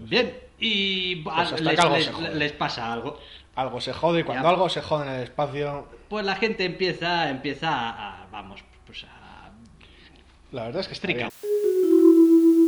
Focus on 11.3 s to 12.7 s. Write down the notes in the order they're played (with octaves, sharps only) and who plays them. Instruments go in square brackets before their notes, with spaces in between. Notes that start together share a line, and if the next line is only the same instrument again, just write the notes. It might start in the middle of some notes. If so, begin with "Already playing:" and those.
[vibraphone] G#4
F#4
E4
F#4
E4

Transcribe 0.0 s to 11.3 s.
Bien, y Pues les, les- pasa algo. Algo se jode y cuando Ya. algo se jode en el espacio, Pues la gente empieza, empieza a, a- vamos, pues a... la verdad es que está Freak bien.